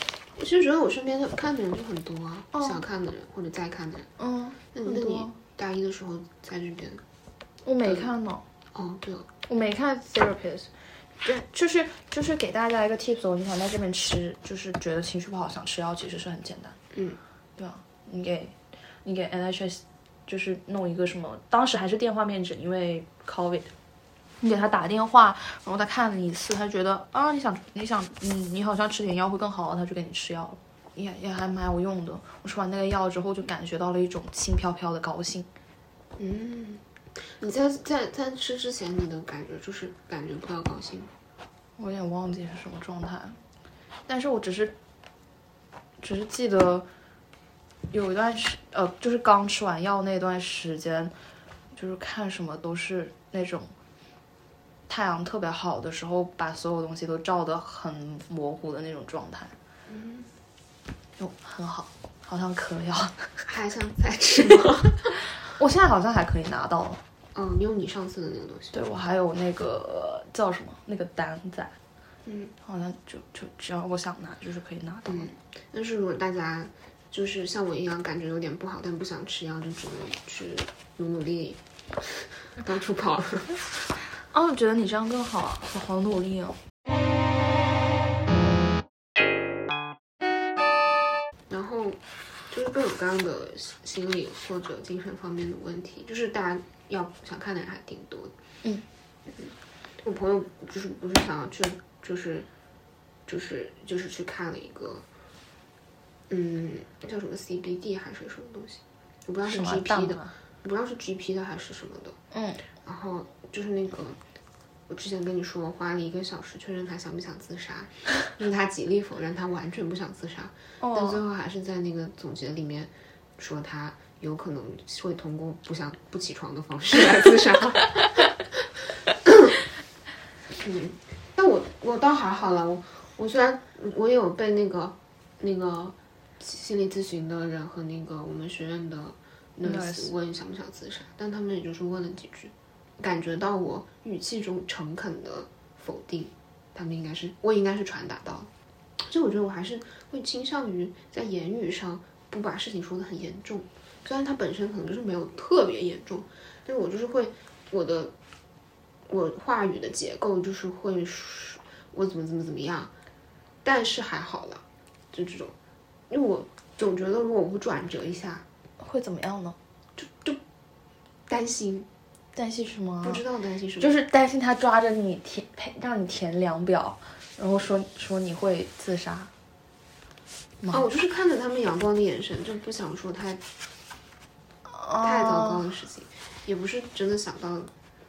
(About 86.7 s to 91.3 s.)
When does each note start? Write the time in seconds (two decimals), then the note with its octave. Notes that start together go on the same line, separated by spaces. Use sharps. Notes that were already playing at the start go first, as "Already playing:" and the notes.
86.89 F#2 A#2 C4 D4 D#4 D5
88.27 E2 F3 G#3
89.16 G1 C#4 G4 G#4 D#5 E5
89.69 D3 G#5
90.21 D#4 F#4
90.57 D5 A5 D#6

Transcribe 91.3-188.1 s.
然后就是各种各样的心理或者精神方面的问题，就是大家要想看的人还挺多的。嗯我朋友就是不是想要去，就是就是就是去看了一个，嗯，叫什么 CBD 还是什么东西，我不知道是 GP 的？我不知道是 GP 的还是什么的。嗯，然后就是那个，我之前跟你说，花了一个小时确认他想不想自杀，就是他极力否认他完全不想自杀，但最哦，后还是在那个总结里面说他有可能会通过不想不起床的方式来自杀。嗯，但我我倒还好了，我我虽然我也有被那个那个心理咨询的人和那个我们学院的 nurse 问想不想自杀，但他们也就是问了几句，感觉到我语气中诚恳的否定，他们应该是我应该是传达到了。所以我觉得我还是会倾向于在言语上不把事情说的很严重，虽然它本身可能就是没有特别严重，但是我就是会我的我话语的结构就是会我怎么怎么怎么样，但是还好了，就这种，因为我总觉得如果我不转折一下，会怎么样呢？就就担心担心什么啊？不知道担心什么，就是担心他抓着你填配，让你填量表，然后说说你会自杀。吗啊，我就是看着他们阳光的眼神，就不想说太太糟糕哦的事情，也不是真的想到